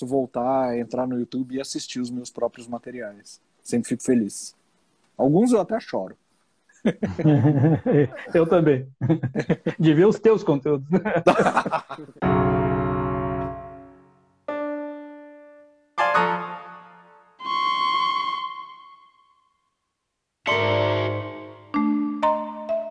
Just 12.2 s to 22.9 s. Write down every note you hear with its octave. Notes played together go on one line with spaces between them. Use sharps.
B1 F#2 C#3 F#3 F#5
D4
D5 F5 G#5 A5 C6 D6
F3 A4 A#5 C#6 D#6 F#6
C6 C#6
G#2 F#4 A#4 D5 E5 A5 C6 C#7
A3 D4
D#5 A#5 C6
E5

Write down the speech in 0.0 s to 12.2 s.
voltar, entrar no YouTube e assistir os meus próprios materiais. Sempre fico feliz. Alguns eu até choro. Eu também. De ver os teus conteúdos.